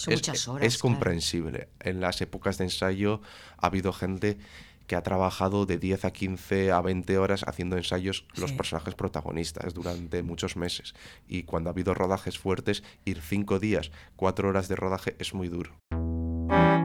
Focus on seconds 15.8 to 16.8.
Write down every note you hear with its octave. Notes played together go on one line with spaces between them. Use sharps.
E2
E3 G3 C#4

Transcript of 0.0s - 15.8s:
Son es muchas horas, es claro. comprensible. En las épocas de ensayo ha habido gente que ha trabajado de 10 a 15 a 20 horas haciendo ensayos los personajes protagonistas durante muchos meses. Y cuando ha habido rodajes fuertes, ir 5 días, 4 horas de rodaje es muy duro.